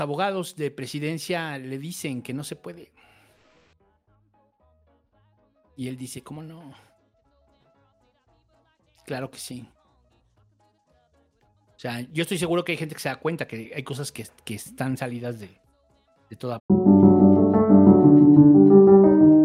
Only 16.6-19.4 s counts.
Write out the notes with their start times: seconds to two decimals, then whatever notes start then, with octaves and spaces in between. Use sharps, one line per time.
16.70 F#3
16.86 G2
17.03 F#3
17.19 G2
17.36 A3
17.53 A3
17.70 G2
17.86 F#3
18.03 D3
18.20 D3
18.36 D3
18.54 G3
18.70 G3
18.87 G3
19.04 D#4
19.20 D#3